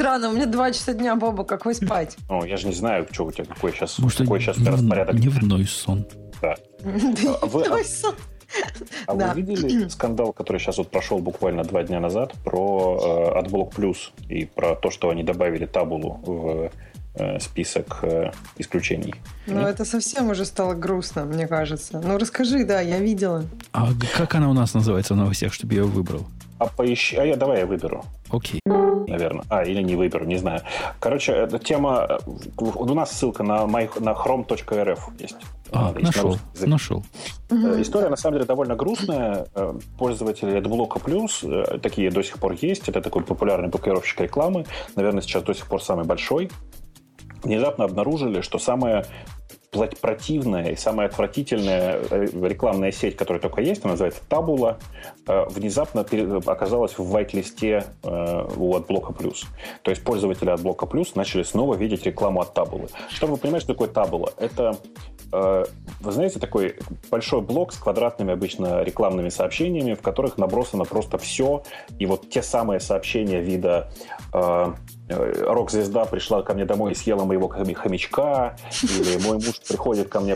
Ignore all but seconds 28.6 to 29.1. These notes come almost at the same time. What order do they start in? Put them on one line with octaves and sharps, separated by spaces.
G3 G#4 G4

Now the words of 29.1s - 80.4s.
Okay. Наверное. А, или не выберу, не знаю. Короче, эта тема... У нас ссылка на, my, на chrome.rf есть. А, есть нашел, нашел. Э, история, на самом деле, довольно грустная. Э, пользователи AdBlock Plus, э, такие до сих пор есть. Это такой популярный блокировщик рекламы. Наверное, сейчас до сих пор самый большой. Внезапно обнаружили, что самое противная и самая отвратительная э, рекламная сеть, которая только есть, она называется Табула, э, внезапно оказалась в вайт-листе э, у AdBlock Plus. То есть пользователи AdBlock Plus начали снова видеть рекламу от Табулы. Чтобы вы понимали, что такое Табула? Это вы знаете, такой большой блок с квадратными обычно рекламными сообщениями, в которых набросано просто все, и вот те самые сообщения вида рок-звезда пришла ко мне домой и съела моего хомячка, или мой муж приходит ко мне